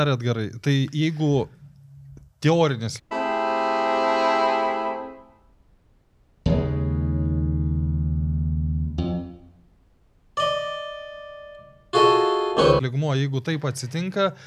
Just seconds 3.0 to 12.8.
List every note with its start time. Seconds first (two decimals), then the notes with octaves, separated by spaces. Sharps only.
3.11 A3 C4 E4 G4 G#4
6.46 D#2 C#3 G#3
8.98 F2
10.37 D5 D#5
11.93 F4 F#4 G#4 A4 D#5
12.57 C#2 D#3 C4 C#4 B4 C#6